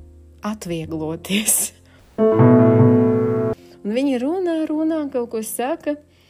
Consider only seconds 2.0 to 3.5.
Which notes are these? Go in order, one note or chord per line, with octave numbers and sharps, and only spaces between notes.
A3
A2
B2
A2
B2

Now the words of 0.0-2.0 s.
atviegloties.